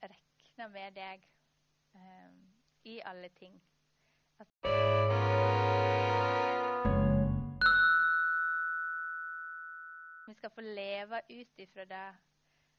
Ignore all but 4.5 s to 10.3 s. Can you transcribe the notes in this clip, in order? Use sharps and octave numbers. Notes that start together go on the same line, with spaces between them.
G#2 E4 G#4 C#5 D5
B3 C#4 F4 A#4
F#1 F2 G#3 C#5
E6 F#6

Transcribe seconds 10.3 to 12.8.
vi skal få leve ut ifra det